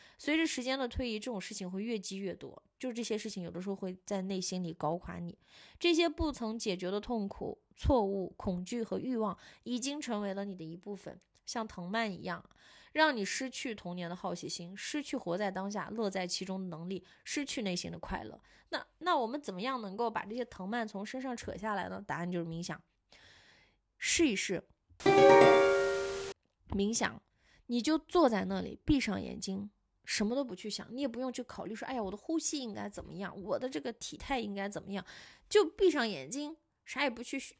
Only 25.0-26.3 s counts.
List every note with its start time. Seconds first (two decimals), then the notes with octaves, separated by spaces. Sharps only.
25.06 G4
25.18 C#5
25.29 A#4
25.41 F5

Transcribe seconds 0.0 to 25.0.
随着时间的推移，这种事情会越积越多，就这些事情有的时候会在内心里搞垮你。这些不曾解决的痛苦、错误、恐惧和欲望，已经成为了你的一部分。像藤蔓一样，让你失去童年的好奇心，失去活在当下、乐在其中的能力，失去内心的快乐。那那我们怎么样能够把这些藤蔓从身上扯下来呢？答案就是冥想。试一试